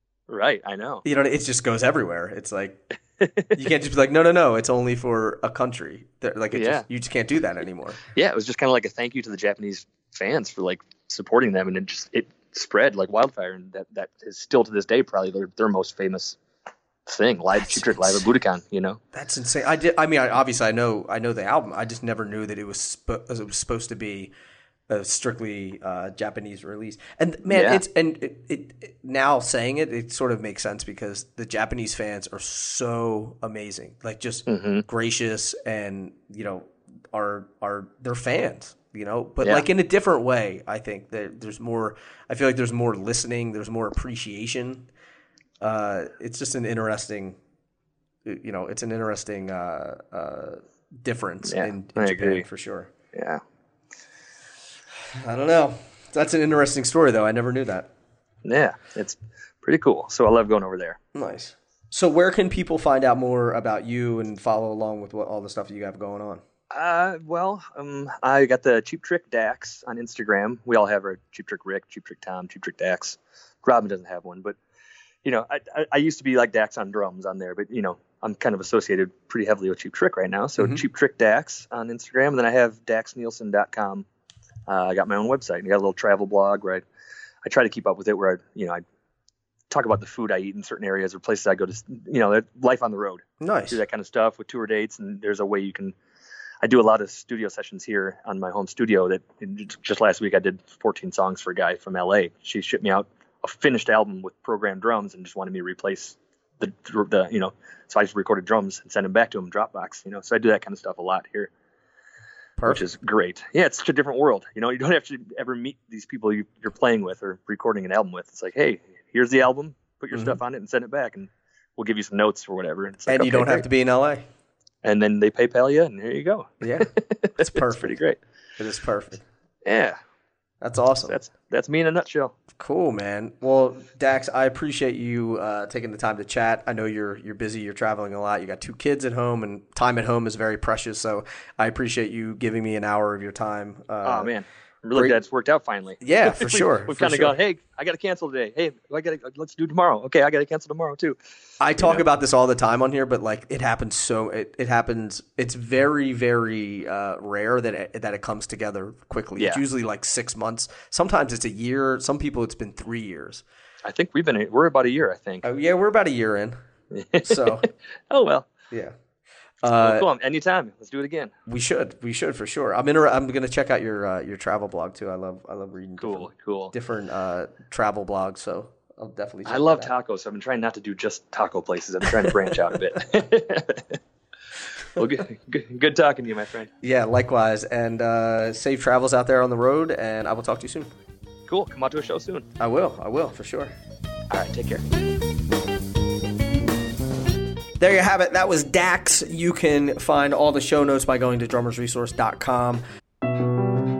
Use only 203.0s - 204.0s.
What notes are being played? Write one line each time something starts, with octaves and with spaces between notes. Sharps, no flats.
B2 E5
B2
G3
C3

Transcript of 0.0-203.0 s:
Right. I know. You know, it just goes everywhere. It's like you can't just be like, no, no, no. It's only for a country. That- Like, Yeah. just, you just can't do that anymore. Yeah, it was just kind of like a thank you to the Japanese fans for like supporting them, and it just it spread like wildfire, and that that is still to this day probably their their most famous thing, live That's live at Budokan. You know. That's insane. I did. I mean, I, obviously, I know. I know the album. I just never knew that it was sp- it was supposed to be a strictly uh, Japanese release. And man, Yeah. it's and it, it, it now saying it, it sort of makes sense because the Japanese fans are so amazing, like just Mm-hmm. gracious, and you know, are are they're fans. You know, but Yeah. like in a different way. I think that there's more. I feel like there's more listening. There's more appreciation. Uh, it's just an interesting you know, it's an interesting uh, uh, difference Yeah, in, in Japan agree. for sure. Yeah. I don't know. That's an interesting story, though. I never knew that. Yeah, it's pretty cool. So I love going over there. Nice. So, where can people find out more about you and follow along with what all the stuff that you have going on? Uh, well, um, I got the Cheap Trick Daxx on Instagram. We all have our Cheap Trick Rick, Cheap Trick Tom, Cheap Trick Daxx. Robin doesn't have one, but you know, I, I, I used to be like Daxx on drums on there, but you know, I'm kind of associated pretty heavily with Cheap Trick right now. So Mhm. Cheap Trick Daxx on Instagram, and then I have DaxxNielsen.com. Uh, I got my own website and I got a little travel blog where I, I try to keep up with it, where I, you know, I talk about the food I eat in certain areas or places I go to, you know, life on the road Nice. do that kind of stuff with tour dates and there's a way you can I do a lot of studio sessions here on my home studio. That just last week I did 14 songs for a guy from LA. She shipped me out a finished album with programmed drums and just wanted me to replace the the you know. So I just recorded drums and sent them back to him Dropbox. You know, so I do that kind of stuff a lot here. Perfect. Which is great. Yeah, it's such a different world. You know, you don't have to ever meet these people you, are playing with or recording an album with. It's like, hey, here's the album. Put your mm-hmm. stuff on it and send it back, and we'll give you some notes or whatever. And, like, and you don't great. have to be in LA and then they PayPal you, and here you go. Yeah, it's perfect. it's pretty great. It is perfect. Yeah, that's awesome. That's that's me in a nutshell. Cool, man. Well, Daxx, I appreciate you uh, taking the time to chat. I know you're you're busy. You're traveling a lot. You got two kids at home, and time at home is very precious. So I appreciate you giving me an hour of your time. Uh, oh man, I'm really glad it's worked out finally. Yeah, for sure. We've kind of sure. gone, hey, I got to cancel today. Hey, I got to let's do tomorrow. Okay, I got to cancel tomorrow too. I talk know? about this all the time on here, but like it happens so it, it happens. It's very very uh, rare that it, that it comes together quickly. Yeah. It's usually like six months. Sometimes it's a year. Some people it's been three years. I think we've been we're about a year. I think. Oh yeah, we're about a year in. So. oh well. Yeah. Uh, cool. Anytime. Let's do it again. We should. We should for sure. I'm inter- I'm gonna check out your uh, your travel blog too. I love I love reading. Cool. Different, cool. Different uh, travel blogs. So I'll definitely. I love tacos. So I've been trying not to do just taco places. I'm trying to branch out a bit. well, good, good, good, talking to you, my friend. Yeah, likewise. And uh, safe travels out there on the road. And I will talk to you soon. Cool. Come out to a show soon. I will. I will for sure. All right. Take care. There you have it. That was Daxx. You can find all the show notes by going to drummersresource.com